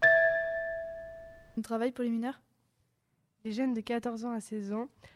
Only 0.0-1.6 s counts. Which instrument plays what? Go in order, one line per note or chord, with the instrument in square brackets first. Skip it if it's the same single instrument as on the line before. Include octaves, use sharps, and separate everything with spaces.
[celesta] E5 G#6 A6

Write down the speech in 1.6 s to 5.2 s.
de travail pour les mineurs? Les jeunes de 14 ans à 16 ans,